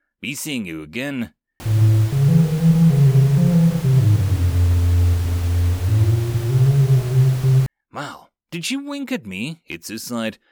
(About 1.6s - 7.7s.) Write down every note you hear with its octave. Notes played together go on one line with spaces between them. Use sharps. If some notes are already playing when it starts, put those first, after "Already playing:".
A2
A2
C#3
E3
D#3
E3
E3
C#3
C3
C#3
F3
E3
C3
G#2
F#2
F2
F2
F#2
A2
A#2
A#2
C3
C#3
C3
B2
C3
C3